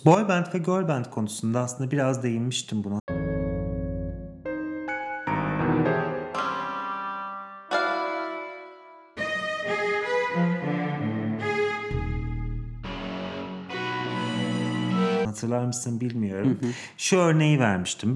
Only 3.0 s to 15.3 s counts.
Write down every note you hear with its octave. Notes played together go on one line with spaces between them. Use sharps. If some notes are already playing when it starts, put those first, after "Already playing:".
G#1 F2 C#5
D#4 C5
G#5 F#6 C#7
G#1 G2 A#5 D7
E2 B2 D#3 E3
G4 G#4 C5 C#5 E5 A5
G3 C4 C#4
E4 F#4 D5 F5
D#5
G#4
B4
F3
D3
A2
G#4
D#1
F#2 C#3
B1 F#4 B4
A#2 F#3 B5
G3 B3 A#4 E5 G5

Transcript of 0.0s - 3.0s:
Boy band ve girl band konusunda aslında biraz değinmiştim bunu.